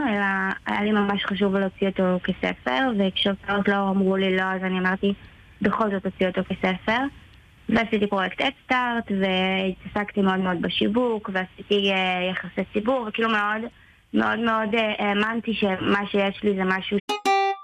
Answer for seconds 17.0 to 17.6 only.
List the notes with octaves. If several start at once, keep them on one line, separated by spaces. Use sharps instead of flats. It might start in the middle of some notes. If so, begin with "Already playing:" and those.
G#4
G4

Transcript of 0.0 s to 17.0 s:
אלא היה לי ממש חשוב להוציא אותו כספר, וכשהוצאות לא אמרו לי לא, אז אני אמרתי, בכל זאת הוציא אותו כספר. ועשיתי פרויקט אדסטארט, והתעסקתי מאוד מאוד בשיווק, ועשיתי uh, יחסי ציבור, וכאילו מאוד מאוד מאוד אה, האמנתי שמה שיש לי זה משהו